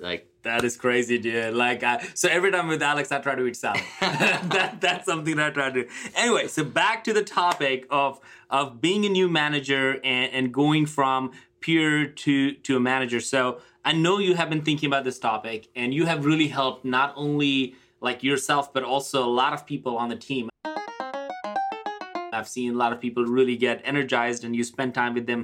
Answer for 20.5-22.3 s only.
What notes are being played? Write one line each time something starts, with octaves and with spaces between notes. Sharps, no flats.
D#4
G#4
A#4
C4
C#4
F#5
G#3
G5
A4
G#4
F#4
F4